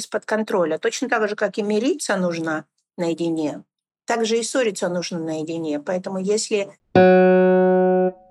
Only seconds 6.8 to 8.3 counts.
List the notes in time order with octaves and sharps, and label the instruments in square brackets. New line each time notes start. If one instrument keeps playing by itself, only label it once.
[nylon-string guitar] F#3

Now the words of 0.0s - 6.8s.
из-под контроля. Точно так же, как и мириться нужно наедине, также и ссориться нужно наедине. Поэтому если